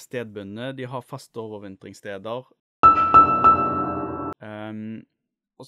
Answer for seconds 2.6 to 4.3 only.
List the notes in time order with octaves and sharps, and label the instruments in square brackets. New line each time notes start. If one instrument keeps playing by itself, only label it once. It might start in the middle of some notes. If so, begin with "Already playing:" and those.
[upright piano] E6
E6
E6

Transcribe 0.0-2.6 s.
stedbundne. De har faste overvintringssteder.